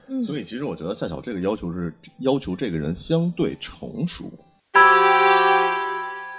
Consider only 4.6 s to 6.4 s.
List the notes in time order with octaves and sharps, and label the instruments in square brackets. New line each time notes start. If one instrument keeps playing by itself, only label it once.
[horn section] F3 F#4 G4 [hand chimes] B5 E6 [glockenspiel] G#6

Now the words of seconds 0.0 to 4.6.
所以其实我觉得夏晓这个要求是要求这个人相对成熟，